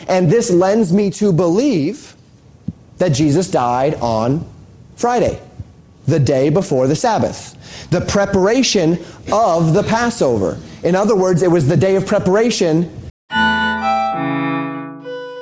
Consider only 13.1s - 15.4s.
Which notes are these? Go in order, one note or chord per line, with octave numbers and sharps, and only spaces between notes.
E2 A3 A5 B5 F#6 A#6
E5 G5 D6
C#3 E3
B4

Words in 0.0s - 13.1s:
And this lends me to believe that Jesus died on Friday, the day before the Sabbath. The preparation of the Passover. In other words, it was the day of preparation